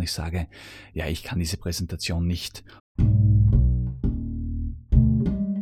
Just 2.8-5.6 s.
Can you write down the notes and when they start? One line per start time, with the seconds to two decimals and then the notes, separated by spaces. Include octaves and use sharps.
2.99 B1 G#2
3.53 B1
4.04 D#1
4.92 D2 B2
5.26 G3 G#3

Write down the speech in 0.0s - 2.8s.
Und ich sage, ja, ich kann diese Präsentation nicht